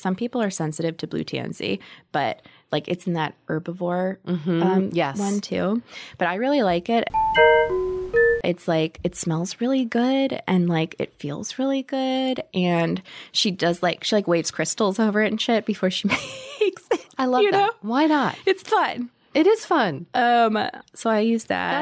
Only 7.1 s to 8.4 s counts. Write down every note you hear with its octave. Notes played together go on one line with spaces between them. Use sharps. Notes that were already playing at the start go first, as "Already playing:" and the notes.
A5
A#4 D#5 A#5 G6 C7 F#7
F#4
A#4 A6